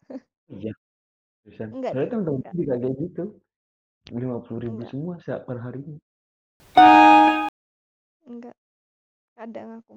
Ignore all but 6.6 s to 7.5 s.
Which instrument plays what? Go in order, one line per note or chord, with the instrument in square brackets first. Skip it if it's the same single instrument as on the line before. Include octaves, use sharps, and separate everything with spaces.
[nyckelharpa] D#4 G#5 [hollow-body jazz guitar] F#5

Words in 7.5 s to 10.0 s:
Enggak. Kadang aku